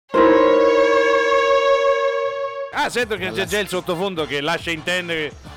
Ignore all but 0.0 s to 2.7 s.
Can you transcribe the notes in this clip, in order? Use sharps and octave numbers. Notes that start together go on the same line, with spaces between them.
D#4 E4 A#4 C5 C#5 B5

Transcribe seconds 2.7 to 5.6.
Ah, sento che c'è già il sottofondo che lascia intendere